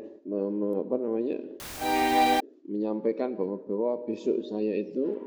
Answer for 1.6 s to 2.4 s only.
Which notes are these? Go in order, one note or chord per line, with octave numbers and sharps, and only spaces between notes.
B3 D#4 G4 G5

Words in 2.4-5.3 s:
menyampaikan bahwa, bahwa besok saya itu